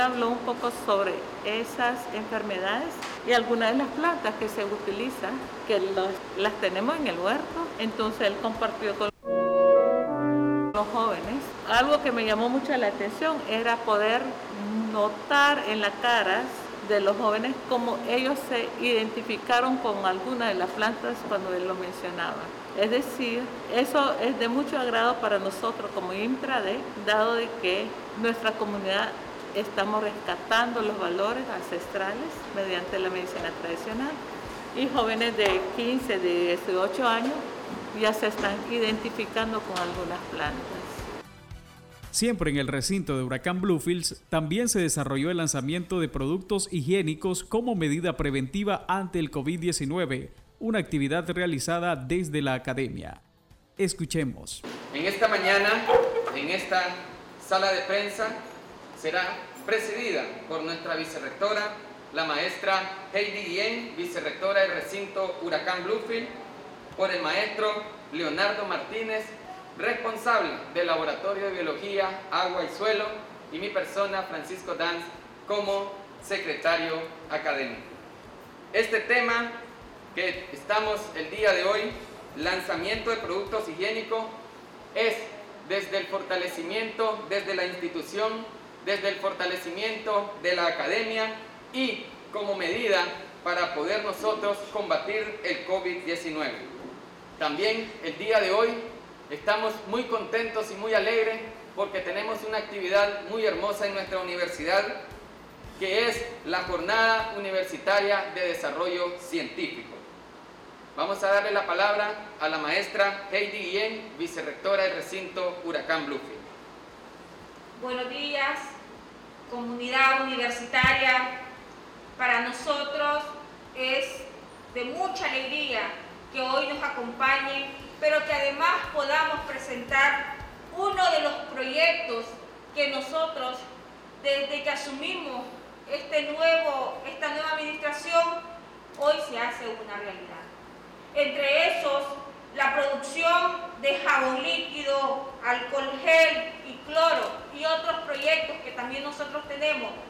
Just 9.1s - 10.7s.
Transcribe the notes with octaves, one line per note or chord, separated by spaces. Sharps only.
D#3 F#3 A#3 F4 C#5
B3 E4
C3 D4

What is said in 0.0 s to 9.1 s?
habló un poco sobre esas enfermedades y algunas de las plantas que se utilizan, que las tenemos en el huerto. Entonces él compartió con